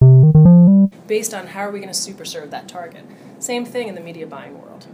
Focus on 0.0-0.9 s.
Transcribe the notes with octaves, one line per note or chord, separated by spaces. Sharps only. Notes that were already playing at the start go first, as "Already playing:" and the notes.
C3
D#3
D#3
F3
G3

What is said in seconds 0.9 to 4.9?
based on how are we going to super serve that target. Same thing in the media buying world.